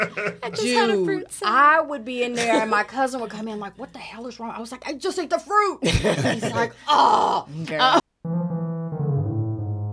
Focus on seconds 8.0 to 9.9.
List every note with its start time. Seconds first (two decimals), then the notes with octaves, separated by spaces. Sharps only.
8.25 E3
8.33 F3
8.50 E3
8.92 D#3
8.99 D3
9.09 C#3
9.17 G2
9.25 A2
9.58 G#2